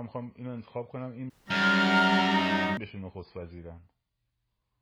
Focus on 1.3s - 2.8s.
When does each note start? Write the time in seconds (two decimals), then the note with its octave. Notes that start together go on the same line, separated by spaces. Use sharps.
1.50 F#2 A2 G3 D#4 A#5 F6
2.31 D#4